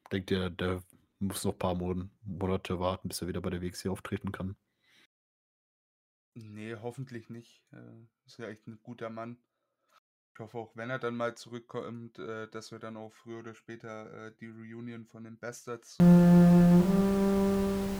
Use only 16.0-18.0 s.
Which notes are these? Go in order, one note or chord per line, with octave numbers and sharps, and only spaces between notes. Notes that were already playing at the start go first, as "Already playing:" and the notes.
Already playing: F3
G3